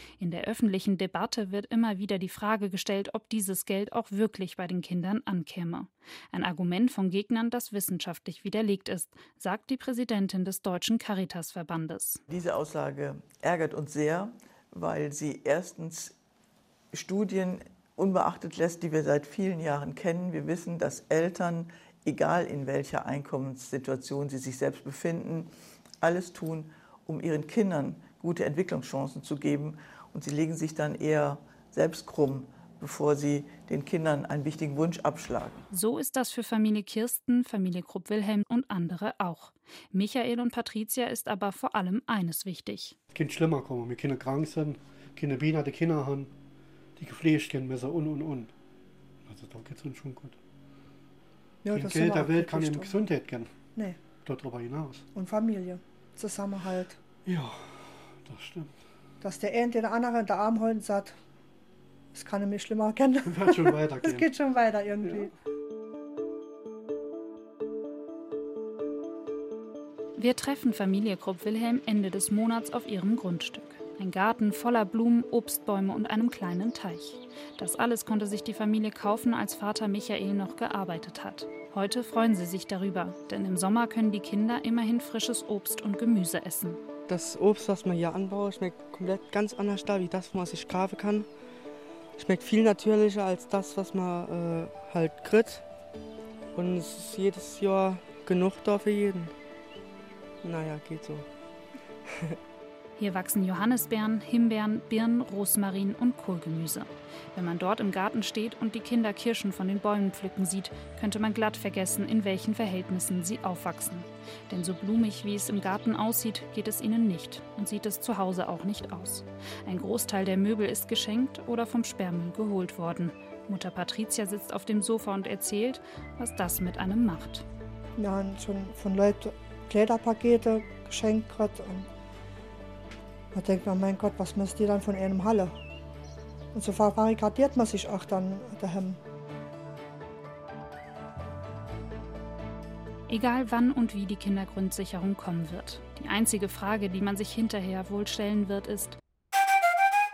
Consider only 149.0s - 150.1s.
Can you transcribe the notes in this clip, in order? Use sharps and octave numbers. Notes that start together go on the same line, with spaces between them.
G5
G5
F5
G5
G#5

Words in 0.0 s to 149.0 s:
In der öffentlichen Debatte wird immer wieder die Frage gestellt, ob dieses Geld auch wirklich bei den Kindern ankäme. Ein Argument von Gegnern, das wissenschaftlich widerlegt ist, sagt die Präsidentin des Deutschen Caritasverbandes. Diese Aussage ärgert uns sehr, weil sie erstens Studien unbeachtet lässt, die wir seit vielen Jahren kennen. Wir wissen, dass Eltern, egal in welcher Einkommenssituation sie sich selbst befinden, alles tun, um ihren Kindern gute Entwicklungschancen zu geben. Und sie legen sich dann eher selbst krumm, bevor sie den Kindern einen wichtigen Wunsch abschlagen. So ist das für Familie Kirsten, Familie Krupp-Wilhelm und andere auch. Michael und Patricia ist aber vor allem eines wichtig. Es kann schlimmer kommen, wenn Kinder krank sind, Kinder behinderte Kinder haben, die gepflegt werden müssen und und und. Also da geht es uns schon gut. Ja, das Geld der Welt kann ihm Gesundheit geben. Nee. Darüber hinaus. Und Familie. Zusammenhalt. Ja, das stimmt. Dass der eine den anderen in der Arm holt und sagt, das kann nämlich schlimmer kennen. Das wird schon weitergehen. Das geht schon weiter irgendwie. Ja. Wir treffen Familie Krupp-Wilhelm Ende des Monats auf ihrem Grundstück. Ein Garten voller Blumen, Obstbäume und einem kleinen Teich. Das alles konnte sich die Familie kaufen, als Vater Michael noch gearbeitet hat. Heute freuen sie sich darüber, denn im Sommer können die Kinder immerhin frisches Obst und Gemüse essen. Das Obst, was man hier anbaut, schmeckt komplett ganz anders da, wie das, was ich graben kann. Schmeckt viel natürlicher als das, was man äh, halt kriegt. Und es ist jedes Jahr genug da für jeden. Naja, geht so. Hier wachsen Johannisbeeren, Himbeeren, Birnen, Rosmarin und Kohlgemüse. Wenn man dort im Garten steht und die Kinder Kirschen von den Bäumen pflücken sieht, könnte man glatt vergessen, in welchen Verhältnissen sie aufwachsen. Denn so blumig wie es im Garten aussieht, geht es ihnen nicht und sieht es zu Hause auch nicht aus. Ein Großteil der Möbel ist geschenkt oder vom Sperrmüll geholt worden. Mutter Patricia sitzt auf dem Sofa und erzählt, was das mit einem macht. Wir haben schon von Leuten Kleiderpakete geschenkt und da denkt man, mein Gott, was müsst ihr dann von einem Halle? Und so verbarrikadiert man sich auch dann daheim. Egal wann und wie die Kindergrundsicherung kommen wird. Die einzige Frage, die man sich hinterher wohl stellen wird, ist,